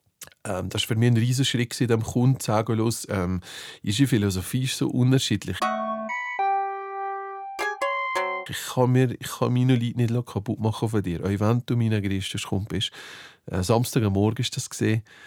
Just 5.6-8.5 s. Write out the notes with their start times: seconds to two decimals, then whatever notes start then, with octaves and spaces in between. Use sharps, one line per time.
5.62 A3 D#5 E5 F#5 C#6
6.09 B5 C#7
6.39 G4 G5
7.59 G4 G#4 G#5
7.82 C#5 C6
8.15 F#3 C4